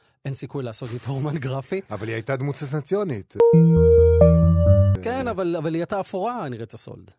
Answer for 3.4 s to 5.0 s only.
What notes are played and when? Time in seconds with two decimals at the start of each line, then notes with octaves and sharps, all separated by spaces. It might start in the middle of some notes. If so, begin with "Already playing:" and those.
Already playing: A#4
3.53 E3
3.76 E2
3.98 E2
4.21 E3 D5
4.43 F2
4.66 G2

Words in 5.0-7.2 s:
כן, אבל, אבל היא הייתה אפורה, נראית הסולד.